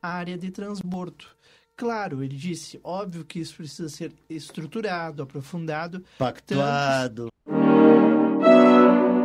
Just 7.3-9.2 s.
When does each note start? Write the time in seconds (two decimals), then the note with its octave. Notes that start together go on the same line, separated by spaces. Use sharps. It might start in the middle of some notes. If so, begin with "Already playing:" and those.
7.51 D#3 G3 A#3 C#4
8.42 F#3 B3 D4 E5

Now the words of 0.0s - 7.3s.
área de transbordo. Claro, ele disse, óbvio que isso precisa ser estruturado, aprofundado, Pactuado,